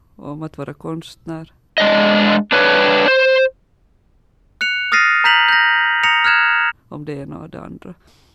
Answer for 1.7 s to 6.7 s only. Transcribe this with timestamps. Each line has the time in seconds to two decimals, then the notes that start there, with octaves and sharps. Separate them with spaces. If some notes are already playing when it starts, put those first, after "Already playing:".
1.78 G#3 D4 D#5
2.52 D4 B4 C#5
3.08 C5
4.61 F#6 C#7 F7
4.92 D#6 F6 A6 A#6 C7 D#7
5.24 A#5 G6 B6 F7 F#7
5.48 G6 A#6
6.03 A#5 D#6 A#6 C#7 F7
6.24 F6 F#6 G#6 E7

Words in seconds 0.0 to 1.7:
om att vara konstnär,